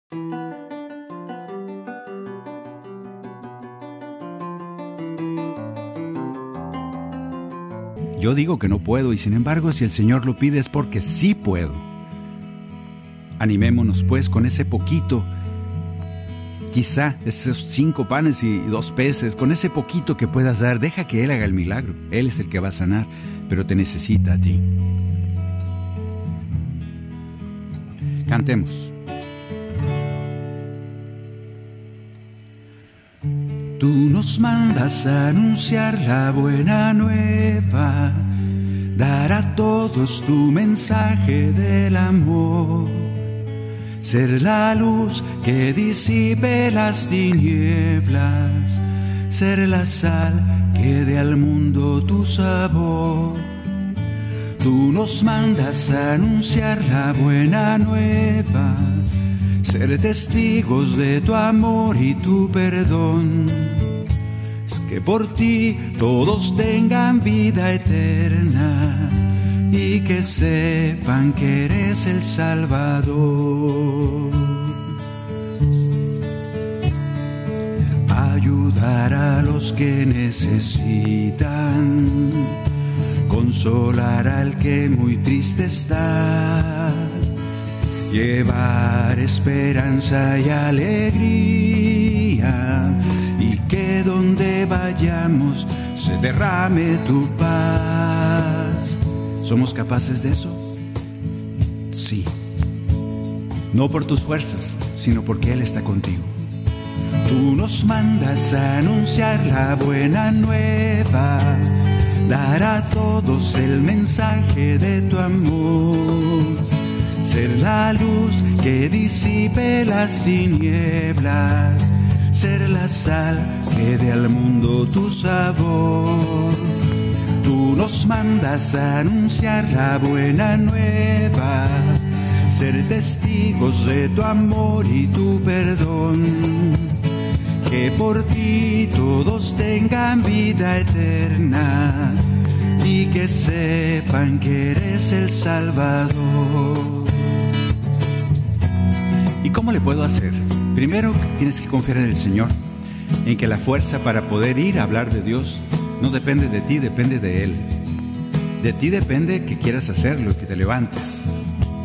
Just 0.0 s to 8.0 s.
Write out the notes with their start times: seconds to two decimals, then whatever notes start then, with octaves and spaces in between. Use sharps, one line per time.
0.12 E3
0.32 B3
0.51 D4
0.71 D4
0.90 D4
1.10 F3
1.29 B3
1.48 G3
1.68 D4
1.87 B3
2.07 G3
2.26 B2
2.46 D4
2.65 B2
2.84 G3
3.05 B2
3.24 B2
3.43 B2
3.63 B2
3.82 D4
4.01 D4
4.21 F3
4.40 F3
4.60 F3
4.78 D4
4.98 E3
5.18 E3
5.37 D4
5.56 A2
5.76 D4
5.96 E3
6.15 C3
6.34 C3
6.54 E2
6.74 C4
6.93 E2
7.12 C4
7.32 F3
7.51 F3
7.70 A2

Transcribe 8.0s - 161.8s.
Yo digo que no puedo y sin embargo si el Señor lo pide es porque sí puedo. Animémonos pues con ese poquito Quizá esos cinco panes y dos peces, con ese poquito que puedas dar, deja que Él haga el milagro. Él es el que va a sanar, pero te necesita a ti. Cantemos. Tú nos mandas a anunciar la buena nueva, dar a todos tu mensaje del amor ser la luz que disipe las tinieblas, ser la sal que dé al mundo tu sabor. Tú nos mandas a anunciar la buena nueva, ser testigos de tu amor y tu perdón. Que por ti todos tengan vida eterna y que sepan que eres el Salvador. Ayudar a los que necesitan, consolar al que muy triste está, llevar esperanza y alegría y que donde vayamos se derrame tu paz ¿Somos capaces de eso? Sí. No por tus fuerzas, sino porque Él está contigo. Tú nos mandas a anunciar la buena nueva, dar a todos el mensaje de tu amor, ser la luz que disipe las tinieblas, ser la sal que dé al mundo tu sabor. Tú nos mandas a anunciar la buena nueva, ser testigos de tu amor y tu perdón. Que por ti todos tengan vida eterna y que sepan que eres el Salvador. ¿Y cómo le puedo hacer? Primero tienes que confiar en el Señor, en que la fuerza para poder ir a hablar de Dios no depende de ti, depende de Él. De ti depende que quieras hacerlo, que te levantes.